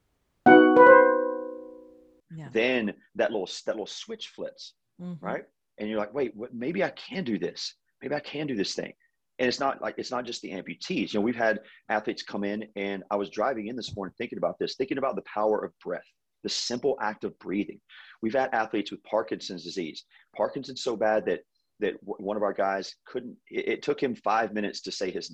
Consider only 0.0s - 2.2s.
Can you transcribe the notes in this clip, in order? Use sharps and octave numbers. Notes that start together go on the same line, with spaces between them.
B3 D#4 F#4 F#5
B4
C5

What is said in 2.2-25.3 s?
Yeah. Then that little, that little switch flips, mm-hmm. right? And you're like, wait, what, maybe I can do this. Maybe I can do this thing and it's not like it's not just the amputees. You know we've had athletes come in and i was driving in this morning thinking about this thinking about the power of breath the simple act of breathing. We've had athletes with parkinson's disease. Parkinson's so bad that that one of our guys couldn't it, it took him five minutes to say his